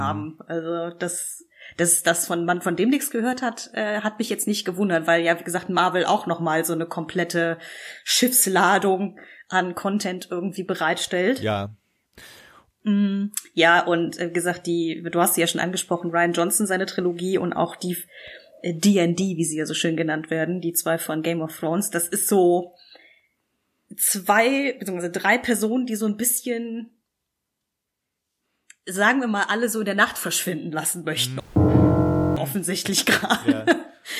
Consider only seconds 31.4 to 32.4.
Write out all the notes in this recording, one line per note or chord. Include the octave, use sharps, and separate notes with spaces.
F1
F1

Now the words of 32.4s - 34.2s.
offensichtlich gerade. Ja.